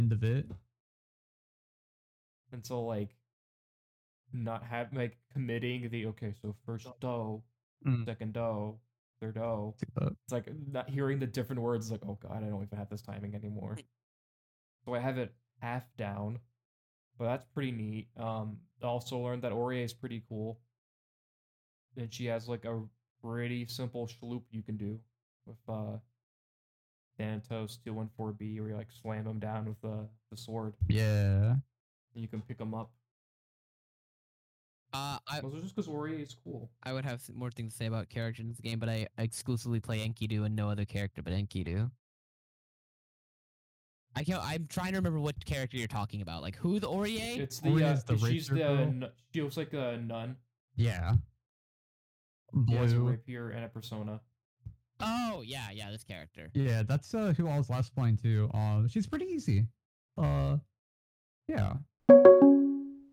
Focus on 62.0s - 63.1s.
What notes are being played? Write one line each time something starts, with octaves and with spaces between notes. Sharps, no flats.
B3 C#5
F#4 C#5
C#4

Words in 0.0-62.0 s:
end of it. And so like not have like committing the okay, so first do, Mm. second do, third do. See? It's like not hearing the different words. Like oh god, I don't even have this timing anymore. So I have it half down, but that's pretty neat. Um, I also learned that Orie is pretty cool, and she has like a pretty simple shloop you can do with uh Thanatos two one four B, where you like slam him down with the the sword, Yeah. and you can pick him up. Uh, I Those are just because Orie is cool. I would have more things to say about characters in this game, but I I exclusively play Enkidu and no other character but Enkidu. I can't. I'm trying to remember what character you're talking about. Like who the Orie? It's the, Orie uh, is the she's the girl? she looks like a nun. Yeah. She has a Blue. rapier and a persona. oh yeah, yeah, this character. Yeah, that's uh, who I was last playing too. Uh, she's pretty easy. Uh, yeah.